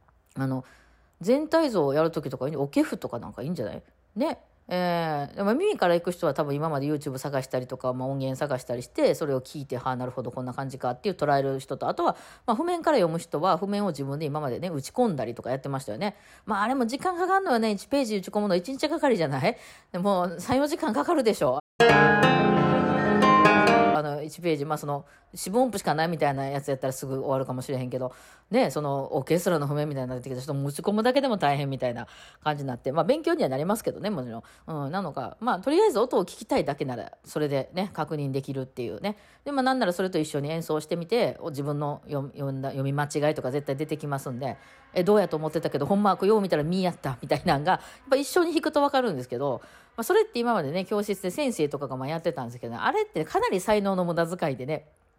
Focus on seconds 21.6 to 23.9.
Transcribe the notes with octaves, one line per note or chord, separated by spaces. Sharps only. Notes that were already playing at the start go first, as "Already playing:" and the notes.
A#3
D3 G#3
D3
F3 C4
G#3
D3
D3
F3
G#3
D#3 C4
D#3
G#3
G3
A#3
D4